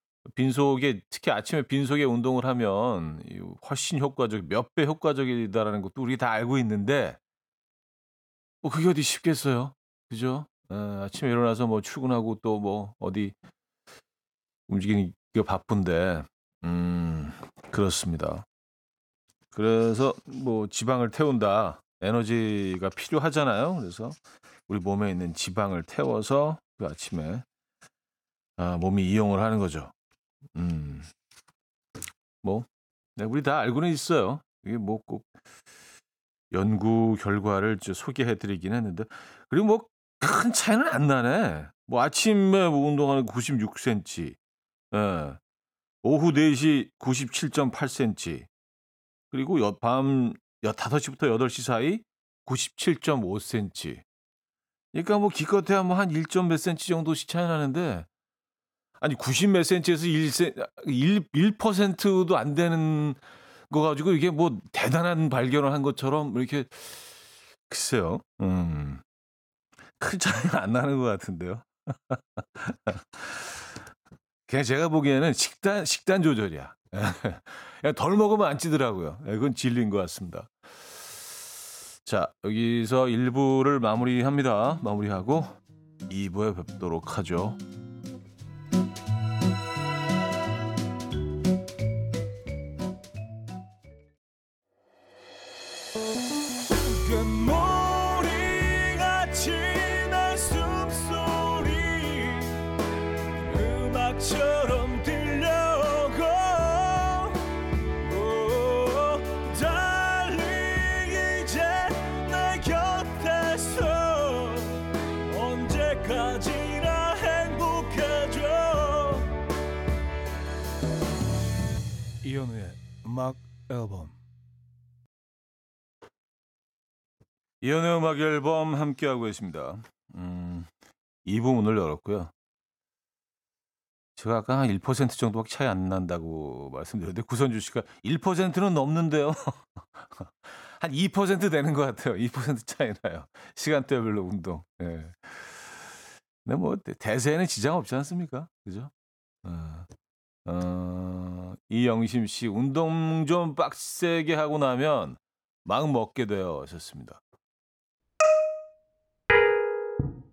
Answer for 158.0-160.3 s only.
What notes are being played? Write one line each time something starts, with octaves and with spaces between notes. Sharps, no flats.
D#5
G#4 A#4 B4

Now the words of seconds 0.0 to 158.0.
빈속에, 특히 아침에 빈속에 운동을 하면 훨씬 효과적, 몇 배 효과적이다라는 것도 우리 다 알고 있는데, 뭐 그게 어디 쉽겠어요. 그죠? 에, 아침에 일어나서 뭐 출근하고 또 뭐 어디 움직이기가 바쁜데, 음, 그렇습니다. 그래서 뭐 지방을 태운다. 에너지가 필요하잖아요. 그래서 우리 몸에 있는 지방을 태워서 그 아침에 아, 몸이 이용을 하는 거죠. 음, 뭐, 네, 우리 다 알고는 있어요. 이게 뭐 꼭 연구 결과를 소개해 드리긴 했는데 그리고 뭐 큰 차이는 안 나네. 뭐 아침에 운동하는 96cm, 예. 오후 4시 97.8cm, 그리고 밤 5시부터 8시 사이 97.5cm. 그러니까 뭐 기껏해야 뭐 한 1점 몇 cm 정도씩 차이 나는데 아니 90몇 cm에서 1, 1, 1%도 안 되는 거 가지고 이게 뭐 대단한 발견을 한 것처럼 이렇게 글쎄요. 음. 큰 차이가 안 나는 것 같은데요. 그냥 제가 보기에는 식단 식단 조절이야. 그냥 덜 먹으면 안 찌더라고요. 예, 그건 진리인 것 같습니다. 자, 여기서 1부를 마무리합니다. 마무리하고 2부에 뵙도록 하죠. 음악 앨범 이현우의 음악 앨범 함께하고 계십니다. 음, 이 부분을 열었고요. 제가 아까 한 1% 정도밖에 차이 안 난다고 말씀드렸는데 구선주 씨가 1%는 넘는데요. 한 2% 되는 것 같아요. 2% 차이 나요. 시간대별로 운동. 예. 네. 근데 뭐 대세에는 지장 없지 않습니까? 그죠? 어. 어, 이영심 씨, 운동 좀 빡세게 하고 나면 막 먹게 되어 하셨습니다.